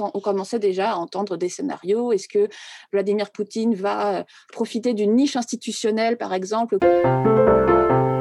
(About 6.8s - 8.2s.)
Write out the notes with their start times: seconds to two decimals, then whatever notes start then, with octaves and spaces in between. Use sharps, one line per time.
6.82 F4 C5
7.04 C3
7.25 A3 A4
7.37 C5
7.47 C2 A4
7.68 F4 A4
7.89 C3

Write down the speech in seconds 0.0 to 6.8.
on commençait déjà à entendre des scénarios. Est-ce que Vladimir Poutine va euh, profiter d'une niche institutionnelle, par exemple,